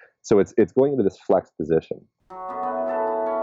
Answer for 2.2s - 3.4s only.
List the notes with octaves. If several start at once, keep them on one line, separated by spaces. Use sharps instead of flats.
F#3
F#2 B3
B3 E4 B4
C#4 E4 A4 B4
E4
C#4 E4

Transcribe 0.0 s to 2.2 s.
so it's it's going into this flex position.